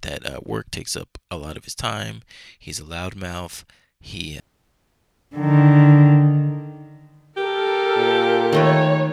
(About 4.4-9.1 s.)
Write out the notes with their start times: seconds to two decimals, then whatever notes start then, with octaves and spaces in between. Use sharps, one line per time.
5.36 D3 D#3
7.37 G4 A4 A#4
7.97 A#2
8.53 D#3 A3 B4 C#5